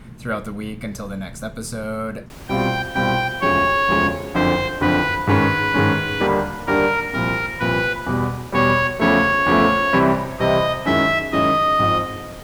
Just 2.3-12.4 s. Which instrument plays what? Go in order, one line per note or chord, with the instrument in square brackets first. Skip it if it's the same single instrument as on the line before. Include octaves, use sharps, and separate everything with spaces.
[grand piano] C2 B2 G3 C4 F4 [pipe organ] G5
[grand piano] C2 B2 G3 C4 F4 [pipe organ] G5
[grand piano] E1 D2 C#3 F3 G#3 [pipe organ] C#5
[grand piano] E1 D2 C#3 F3 G#3
[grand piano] F#1 F2 D3 F3 [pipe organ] C5
[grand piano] F#1 F2 D3 F3 [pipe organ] B4
[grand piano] G#2 D#3 G#3 C#4 [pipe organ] B4
[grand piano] G#2 D#3 G#3 C#4
D#2 D3 G3 A#3 D4
[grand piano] D#2 D3 G3 A#3 D4 [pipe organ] A#4
[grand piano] C2 A#2 F3 [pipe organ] A#4
[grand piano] C2 A#2 F3 [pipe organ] B4
[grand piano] E2 B2 G3
[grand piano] E2 B2 G3 [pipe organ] C#5
[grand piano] E2 C#3 F3 A3 [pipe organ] C#5
[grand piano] E2 C#3 F3 A3
C2 C3 E3 G3 C4
[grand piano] C2 C3 E3 G3 C4 [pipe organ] D#5
[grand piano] F#2 D#3 G#3 C#4 E4 [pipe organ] E5
[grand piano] F#2 D#3 G#3 C#4 E4 [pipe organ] D#5
[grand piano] G#1 G#2 F3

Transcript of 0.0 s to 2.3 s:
throughout the week until the next episode.